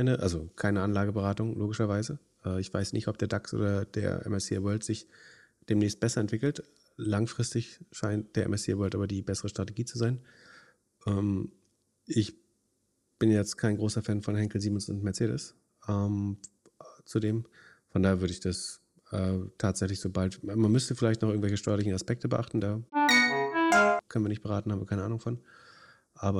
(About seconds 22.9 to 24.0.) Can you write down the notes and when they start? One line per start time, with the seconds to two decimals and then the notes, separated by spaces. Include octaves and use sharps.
22.95 D4
23.09 B3 A#6 C#7
23.28 C#3
23.53 E4
23.72 G#3 F5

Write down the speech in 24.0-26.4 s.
können wir nicht beraten, haben wir keine Ahnung von. Aber